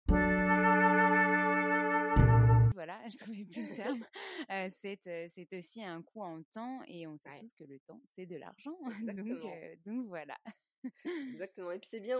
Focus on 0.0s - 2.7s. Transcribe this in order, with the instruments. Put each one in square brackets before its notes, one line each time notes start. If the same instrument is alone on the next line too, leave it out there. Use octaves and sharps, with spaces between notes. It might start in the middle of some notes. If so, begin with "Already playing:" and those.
[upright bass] F#3 [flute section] D4 A4
[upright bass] C2 A#2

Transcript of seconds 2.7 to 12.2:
voilà, je ne trouvais plus le terme. c'est aussi un coût en temps et on sait tous que le temps, c'est de l'argent. donc, donc voilà. Exactement. Et puis c'est bien